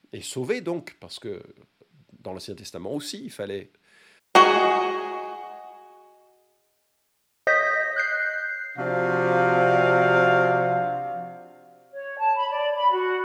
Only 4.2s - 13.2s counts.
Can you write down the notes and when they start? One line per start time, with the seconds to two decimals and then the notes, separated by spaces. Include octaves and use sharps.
4.35 F#4 G#4 D#5
7.47 C#5 D#5 D#6 G6 A#6 B6
7.96 F#6 G6 C7
8.77 C3 F3 D4 F#4 F5
11.92 C#5
12.18 A5
12.36 B5
12.51 D5
12.74 B5
12.91 F#4